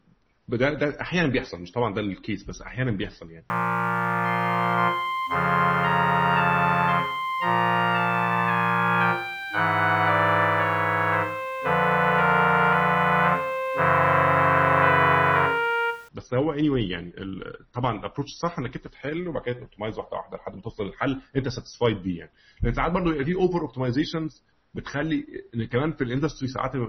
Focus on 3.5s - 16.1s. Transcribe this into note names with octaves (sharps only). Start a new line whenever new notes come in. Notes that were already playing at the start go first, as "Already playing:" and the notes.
Already playing: A#2 F3
C6
C6
F2 C#3 F3 C6
A#5
A5
C6
A#2 F3 A#5
A5
G#5
G5
G#2 E3 F#5
D5
C#5
C5
F2 D3 F3 B4
A#4
B4
C5
F#2 C#3 E3
B4
A#4